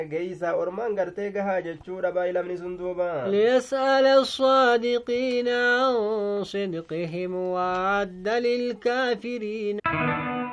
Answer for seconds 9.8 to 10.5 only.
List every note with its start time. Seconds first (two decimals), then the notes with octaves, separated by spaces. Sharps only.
9.86 E4
9.93 D#3
10.00 B3
10.08 D4
10.15 B3